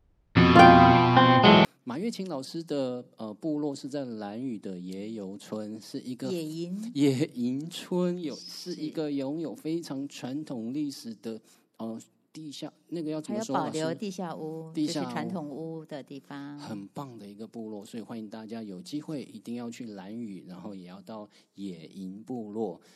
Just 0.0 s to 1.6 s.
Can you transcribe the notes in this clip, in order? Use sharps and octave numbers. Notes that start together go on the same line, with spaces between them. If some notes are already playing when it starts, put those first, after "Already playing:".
F2 B2
F4 G5
C4
E3 F#3 G#3 F#4 A4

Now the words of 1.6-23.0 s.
马月琴老师的呃部落是在兰屿的野游村，是一个野营野营村，有是一个拥有非常传统历史的呃。地下那个要怎么说？保留地下屋，地下传统屋的地方，很棒的一个部落，所以欢迎大家有机会一定要去蓝屿，然后也要到野营部落。